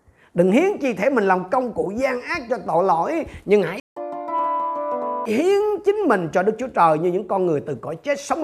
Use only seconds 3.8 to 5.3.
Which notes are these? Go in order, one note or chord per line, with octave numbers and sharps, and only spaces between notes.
D4 F4
D4 F4
E4
D4
E4
D4
D4
B3
A3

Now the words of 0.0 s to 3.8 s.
Đừng hiến chi thể mình làm công cụ gian ác cho tội lỗi, Nhưng hãy